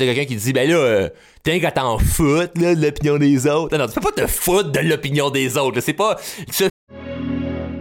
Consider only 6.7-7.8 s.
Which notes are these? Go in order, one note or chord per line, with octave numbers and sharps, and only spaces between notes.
E2 B2 G#3 C#4 C#5
C#5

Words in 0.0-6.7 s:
t'as quelqu'un qui dit, ben là, euh, T'es qu'à t'en foutre, là, de l'opinion des autres. Non, non, tu peux pas te foutre de l'opinion des autres. C'est pas, se